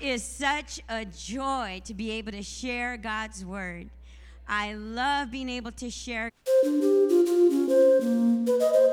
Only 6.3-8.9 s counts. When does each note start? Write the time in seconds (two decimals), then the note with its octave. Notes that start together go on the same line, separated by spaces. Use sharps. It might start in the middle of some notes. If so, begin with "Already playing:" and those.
6.47 C5
6.64 D4
6.81 G4
7.09 F4
7.26 F4
7.50 C#4
7.69 C5
8.01 A#3
8.47 B4
8.60 D#5
8.73 C5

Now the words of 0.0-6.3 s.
is such a joy to be able to share God's word. I love being able to share